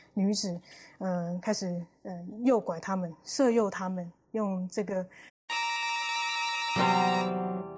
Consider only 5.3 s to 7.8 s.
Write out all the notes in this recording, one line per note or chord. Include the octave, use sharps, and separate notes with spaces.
A#5 D6 E6
E2 C3 F#3 G3 B3 C4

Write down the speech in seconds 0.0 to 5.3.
女子，嗯，开始嗯诱拐他们，色诱他们。用这个，